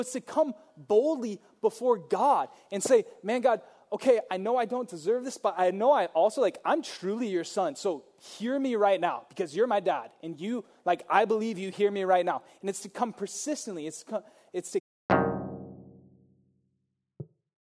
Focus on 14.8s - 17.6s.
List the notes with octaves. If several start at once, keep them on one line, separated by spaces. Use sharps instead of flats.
C2 F#2 D#3